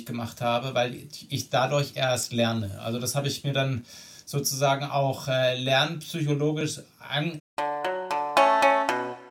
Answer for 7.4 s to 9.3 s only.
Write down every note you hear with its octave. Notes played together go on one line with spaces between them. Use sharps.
D3
F#3
D3
A3 C#4
C#4
B2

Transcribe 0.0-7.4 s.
ich gemacht habe, weil ich dadurch erst lerne. Also das habe ich mir dann sozusagen auch äh, lernpsychologisch an,